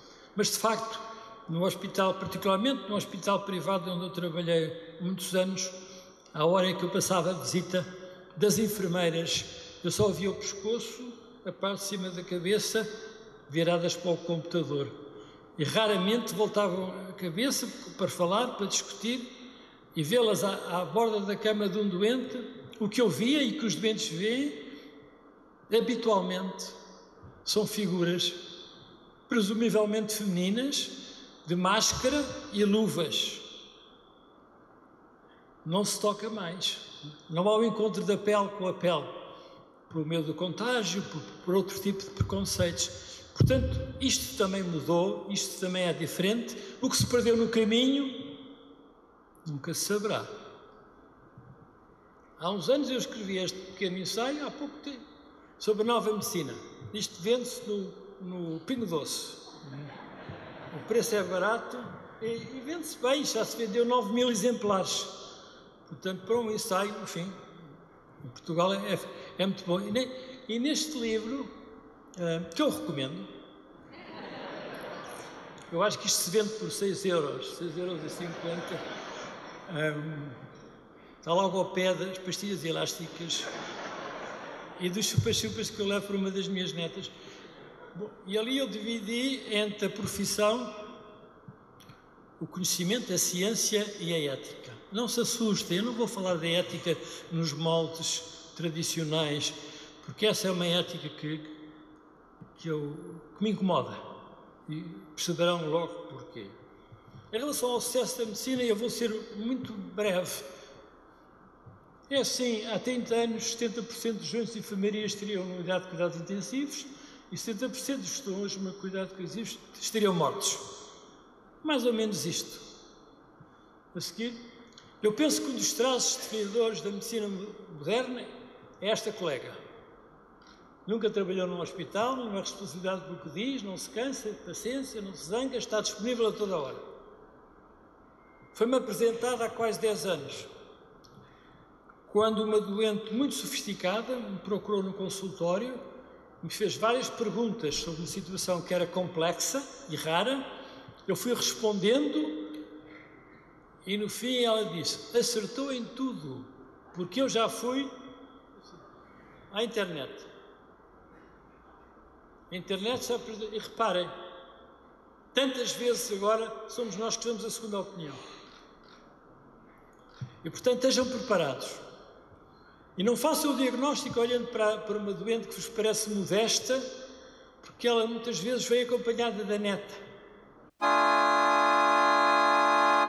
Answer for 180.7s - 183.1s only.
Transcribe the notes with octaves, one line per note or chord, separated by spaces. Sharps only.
A3 D4 F4 G#5 D#6